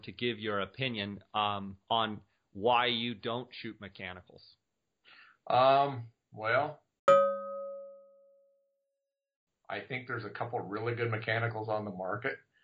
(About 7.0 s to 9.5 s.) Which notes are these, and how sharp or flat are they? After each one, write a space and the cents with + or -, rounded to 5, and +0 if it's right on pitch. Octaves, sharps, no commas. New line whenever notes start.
C#5 +0 D#6 +20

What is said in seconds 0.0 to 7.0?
to give your opinion um, on why you don't shoot mechanicals. Um, well,